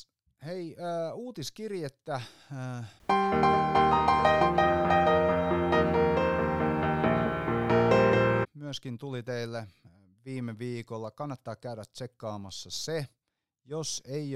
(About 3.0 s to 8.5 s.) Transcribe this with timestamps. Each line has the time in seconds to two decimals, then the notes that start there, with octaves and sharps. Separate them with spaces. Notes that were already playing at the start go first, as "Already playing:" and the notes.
3.09 G3 G5 C6
3.32 D#2
3.43 G5 C6
3.53 D#2
3.75 D#2 G5 C6
3.91 A#5 D#6
3.97 D#2
4.08 G5 C6
4.19 D#2
4.25 D#5 G5
4.41 F3 G5 C6
4.58 D#5 G5
4.63 F2
4.85 F2
4.90 D#5 G5
5.07 F2 A#4 D#5
5.29 F2
5.51 F2
5.72 D#2 A#4 D#5
5.94 D#2 A#4
6.16 D#3 C5
6.38 D#2
6.60 D#2
6.83 D#2
7.04 A#1
7.26 A#1
7.48 A#2
7.70 A#1 A#4
7.91 G3 C5
8.13 A#2 C5